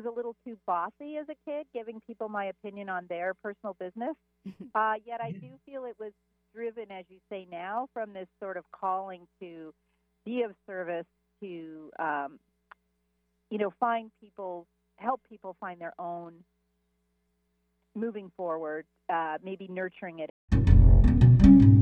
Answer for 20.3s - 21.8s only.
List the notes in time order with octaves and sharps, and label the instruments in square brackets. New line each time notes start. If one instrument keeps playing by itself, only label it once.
[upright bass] D#1 F#2
F1 A#1
D#1 B3
B2
G3 C#4
G#2 B2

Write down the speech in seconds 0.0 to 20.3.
a little too bossy as a kid, giving people my opinion on their personal business. Uh, yet I do feel it was driven, as you say now, from this sort of calling to be of service, to um, you know, find people, help people find their own moving forward, uh, maybe nurturing it,